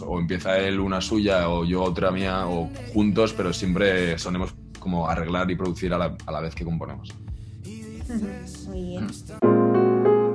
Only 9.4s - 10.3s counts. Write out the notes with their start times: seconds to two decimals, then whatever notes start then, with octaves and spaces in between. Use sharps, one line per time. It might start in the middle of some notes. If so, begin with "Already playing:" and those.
9.42 A#2 G#3 C4 F4
9.74 F#4
10.05 G#4